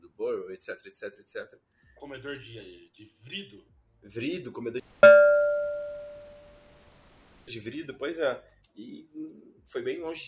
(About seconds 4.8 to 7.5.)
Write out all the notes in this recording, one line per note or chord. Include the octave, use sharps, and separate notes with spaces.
D5 F6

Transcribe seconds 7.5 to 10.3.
de vrido, pois é. E foi bem longe